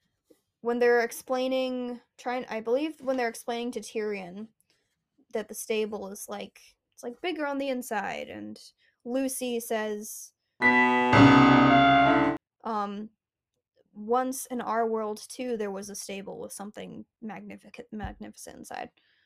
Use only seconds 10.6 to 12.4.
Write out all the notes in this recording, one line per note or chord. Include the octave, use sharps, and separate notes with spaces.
B2 B3 B6
C2 C#3 D#4
F5
D3 E4